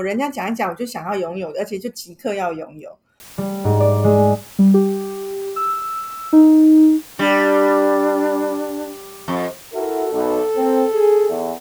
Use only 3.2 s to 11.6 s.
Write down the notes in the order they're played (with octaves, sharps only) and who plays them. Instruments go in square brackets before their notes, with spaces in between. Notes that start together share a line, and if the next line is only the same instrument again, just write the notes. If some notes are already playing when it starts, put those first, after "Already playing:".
[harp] G3
G#2
D5
G#3
[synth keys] G3
G4
E6
D#4
[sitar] G3 [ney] D4
[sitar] F2
[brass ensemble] E4 F#4 A#4 [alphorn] A4
[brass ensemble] B1
A#3 C4
G#4
E2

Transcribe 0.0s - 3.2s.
人家讲一讲，我就想要拥有，而且就即刻要拥有，